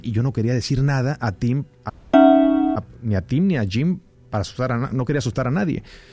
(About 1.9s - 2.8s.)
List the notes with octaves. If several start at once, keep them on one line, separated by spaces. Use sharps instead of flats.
C#4 D#4 E5 F#5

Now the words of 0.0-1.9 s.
Y yo no quería decir nada a Tim,